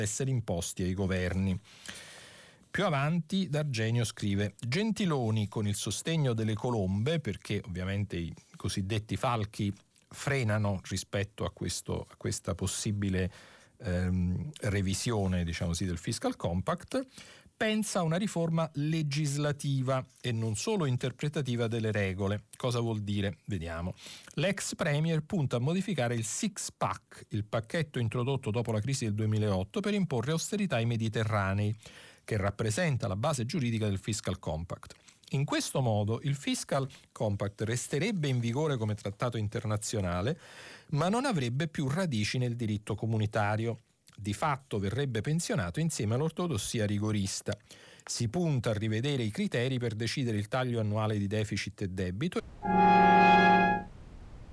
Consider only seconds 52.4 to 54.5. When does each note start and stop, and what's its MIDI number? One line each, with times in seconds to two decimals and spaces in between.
52.65 53.81 33
52.65 53.81 54
52.65 53.81 65
52.65 53.81 67
52.65 53.81 77
52.65 53.81 80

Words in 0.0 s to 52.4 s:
essere imposti ai governi. Più avanti D'Argenio scrive Gentiloni con il sostegno delle colombe, perché ovviamente i cosiddetti falchi frenano rispetto a, questo, a questa possibile ehm, revisione diciamo così, del fiscal compact, pensa a una riforma legislativa e non solo interpretativa delle regole. Cosa vuol dire? Vediamo. L'ex Premier punta a modificare il Six Pack, il pacchetto introdotto dopo la crisi del 2008 per imporre austerità ai mediterranei, che rappresenta la base giuridica del Fiscal Compact. In questo modo il Fiscal Compact resterebbe in vigore come trattato internazionale, ma non avrebbe più radici nel diritto comunitario. Di fatto verrebbe pensionato insieme all'ortodossia rigorista. Si punta a rivedere i criteri per decidere il taglio annuale di deficit e debito,